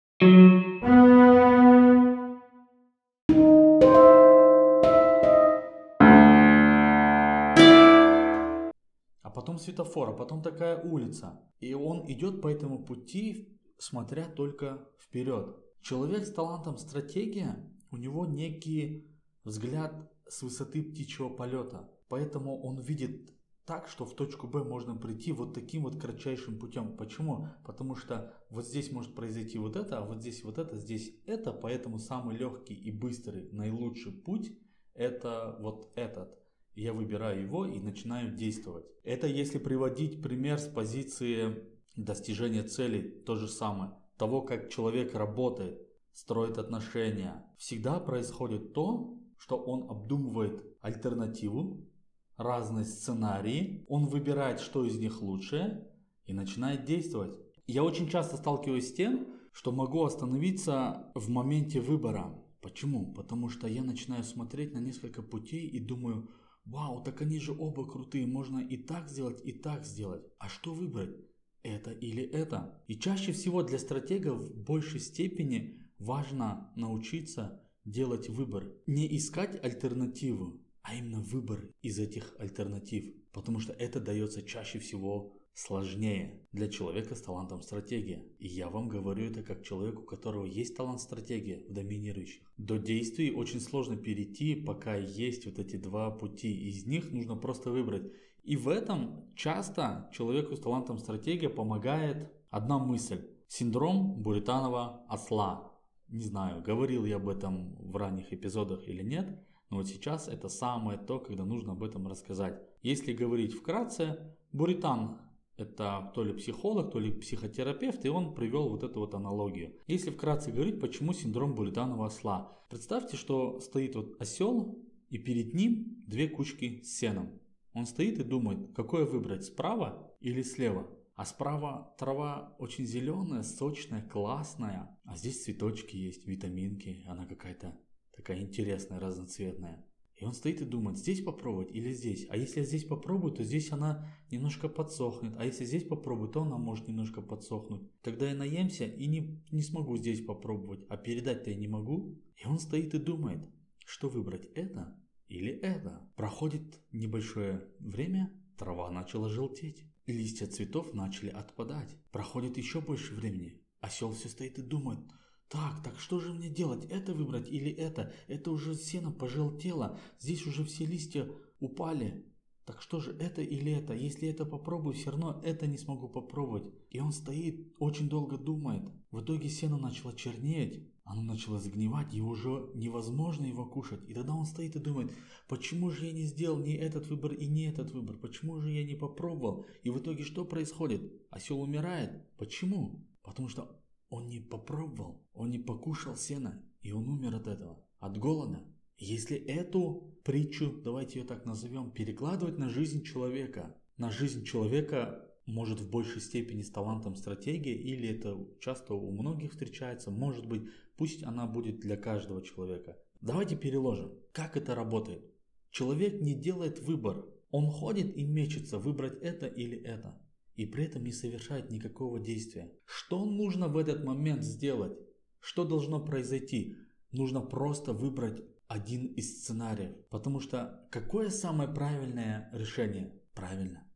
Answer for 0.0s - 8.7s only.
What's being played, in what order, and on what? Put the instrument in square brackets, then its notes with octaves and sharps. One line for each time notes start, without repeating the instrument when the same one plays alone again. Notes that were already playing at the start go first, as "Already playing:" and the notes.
[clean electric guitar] F#3
[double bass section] B3
[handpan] D#4
C5
E5
E5
D#5
[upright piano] D2
[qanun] E4 D5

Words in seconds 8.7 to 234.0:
А потом светофор, а потом такая улица. И он идет по этому пути, смотря только вперед. Человек с талантом стратегия, у него некий взгляд с высоты птичьего полета. Поэтому он видит так, что в точку Б можно прийти вот таким вот кратчайшим путем. Почему? Потому что вот здесь может произойти вот это, а вот здесь вот это, здесь это, поэтому самый легкий и быстрый, наилучший путь это вот этот. Я выбираю его и начинаю действовать. Это если приводить пример с позиции достижения цели, то же самое. Того, как человек работает, строит отношения. Всегда происходит то, что он обдумывает альтернативу, разные сценарии, он выбирает, что из них лучше и начинает действовать. Я очень часто сталкиваюсь с тем, что могу остановиться в моменте выбора. Почему? Потому что я начинаю смотреть на несколько путей и думаю, вау, так они же оба крутые, можно и так сделать, и так сделать. А что выбрать? Это или это? И чаще всего для стратега в большей степени важно научиться делать выбор. Не искать альтернативу, а именно выбор из этих альтернатив. Потому что это дается чаще всего сложнее для человека с талантом стратегия. И я вам говорю это как человеку, у которого есть талант стратегия в доминирующих. До действий очень сложно перейти, пока есть вот эти два пути. Из них нужно просто выбрать. И в этом часто человеку с талантом стратегия помогает одна мысль. Синдром Буританова осла. Не знаю, говорил я об этом в ранних эпизодах или нет. Но вот сейчас это самое то, когда нужно об этом рассказать. Если говорить вкратце, Буритан это то ли психолог, то ли психотерапевт, и он привел вот эту вот аналогию. Если вкратце говорить, почему синдром буританова осла. Представьте, что стоит вот осел, и перед ним две кучки с сеном. Он стоит и думает, какое выбрать, справа или слева. А справа трава очень зеленая, сочная, классная. А здесь цветочки есть, витаминки. Она какая-то такая интересная, разноцветная. И он стоит и думает, здесь попробовать или здесь. А если я здесь попробую, то здесь она немножко подсохнет. А если здесь попробую, то она может немножко подсохнуть. Тогда я наемся и не, не смогу здесь попробовать. А передать-то я не могу. И он стоит и думает, что выбрать это или это. Проходит небольшое время, трава начала желтеть. Листья цветов начали отпадать. Проходит еще больше времени. Осел все стоит и думает– так, так что же мне делать? Это выбрать или это? Это уже сено пожелтело. Здесь уже все листья упали. Так что же это или это? Если это попробую, все равно это не смогу попробовать. И он стоит, очень долго думает. В итоге сено начало чернеть. Оно начало загнивать, и уже невозможно его кушать. И тогда он стоит и думает, почему же я не сделал ни этот выбор и не этот выбор? Почему же я не попробовал? И в итоге что происходит? Осел умирает. Почему? Потому что он не попробовал, он не покушал сена, и он умер от этого, от голода. Если эту притчу, давайте ее так назовем, перекладывать на жизнь человека, на жизнь человека может в большей степени с талантом стратегии, или это часто у многих встречается, может быть, пусть она будет для каждого человека. Давайте переложим, как это работает. Человек не делает выбор, он ходит и мечется, выбрать это или это и при этом не совершает никакого действия. Что нужно в этот момент сделать? Что должно произойти? Нужно просто выбрать один из сценариев. Потому что какое самое правильное решение? Правильно.